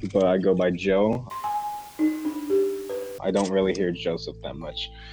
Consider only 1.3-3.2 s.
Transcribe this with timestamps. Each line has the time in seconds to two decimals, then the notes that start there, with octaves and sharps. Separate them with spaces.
1.31 C6
1.44 G#5
1.99 D#4
2.25 D4
2.50 G4
2.89 B4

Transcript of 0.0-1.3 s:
but I go by Joe.